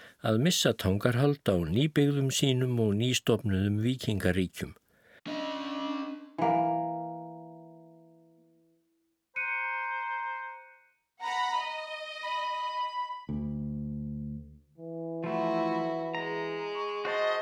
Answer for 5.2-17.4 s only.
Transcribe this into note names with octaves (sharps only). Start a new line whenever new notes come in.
C#4 D4 D#5
E3 A#3
C5 A#5 F#6 C#7 D#7
F#5 A#5 B5
D#5
B5
D2
E3
F3 A3 E4 F#4
G#3 A#5
C#6
F#4 C5 D#5 A5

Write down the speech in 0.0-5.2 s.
að missa tangarhald á nýbyggðum sínum og nýstofnuðum vikingaríkjum.